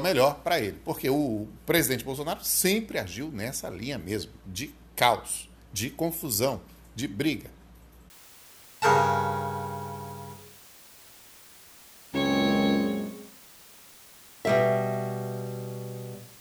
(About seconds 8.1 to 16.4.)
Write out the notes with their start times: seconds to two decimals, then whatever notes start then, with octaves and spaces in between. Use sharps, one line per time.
8.82 G2 C#3 A#4 F#5 A5
12.14 C#2 F#2 A#2 G#3 C4 C#5
14.45 B2 G3 E5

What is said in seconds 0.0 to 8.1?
melhor para ele. Porque o presidente Bolsonaro sempre agiu nessa linha mesmo, de caos, de confusão, de briga.